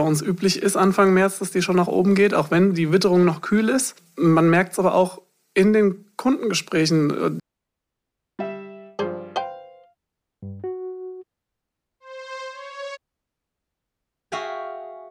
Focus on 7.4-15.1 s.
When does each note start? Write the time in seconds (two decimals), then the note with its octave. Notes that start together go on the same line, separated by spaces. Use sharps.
8.39 G3 E5
8.99 G2 F3 G#4 C5 D5
9.36 B4 C5 F5 G5
10.42 G2
10.64 F#4
12.00 C5
12.51 C#5
14.32 F#4 G#4 E5 F5 G5 G#5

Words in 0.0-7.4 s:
uns üblich ist Anfang März, dass die schon nach oben geht, auch wenn die Witterung noch kühl ist. Man merkt es aber auch in den Kundengesprächen.